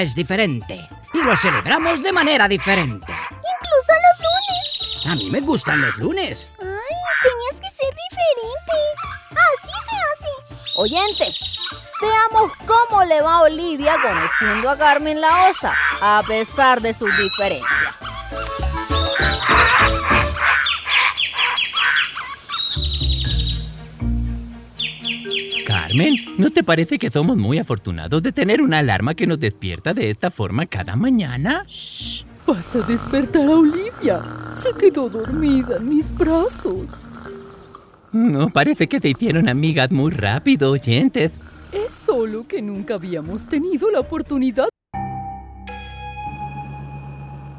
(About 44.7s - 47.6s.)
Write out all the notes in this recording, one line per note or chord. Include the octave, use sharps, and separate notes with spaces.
C2 G2 E4 G5 G#5
B4 G#5
C#2 G2 D3 D#7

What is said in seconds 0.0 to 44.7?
es diferente. y lo celebramos de manera diferente. Incluso los lunes. A mí me gustan los lunes. Ay, tenías que ser diferente. Así se hace. Oyente, veamos cómo le va a Olivia conociendo a Carmen la Osa, a pesar de sus diferencias. Carmen, ¿no te parece que somos muy afortunados de tener una alarma que nos despierta de esta forma cada mañana? Vas a despertar a Olivia. Se quedó dormida en mis brazos. No, parece que se hicieron amigas muy rápido, oyentes. Es solo que nunca habíamos tenido la oportunidad